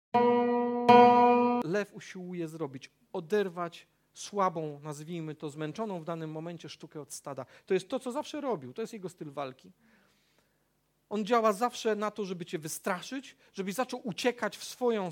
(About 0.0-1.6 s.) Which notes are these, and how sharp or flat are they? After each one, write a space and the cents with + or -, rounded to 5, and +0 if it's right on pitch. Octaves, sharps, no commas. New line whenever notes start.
B3 -35
B3 -25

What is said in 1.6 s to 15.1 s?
lew usiłuje zrobić. Oderwać słabą, nazwijmy to, zmęczoną w danym momencie sztukę od stada. To jest to, co zawsze robił. To jest jego styl walki. On działa zawsze na to, żeby cię wystraszyć, żebyś zaczął uciekać w swoją